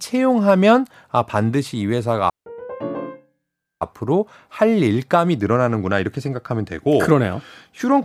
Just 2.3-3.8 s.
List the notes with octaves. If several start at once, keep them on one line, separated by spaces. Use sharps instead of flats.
A#4
B4
C5
C#3 F3 A3 D4 C#5
C5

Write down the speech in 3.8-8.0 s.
앞으로 할 일감이 늘어나는구나 이렇게 생각하면 되고 그러네요. 휴론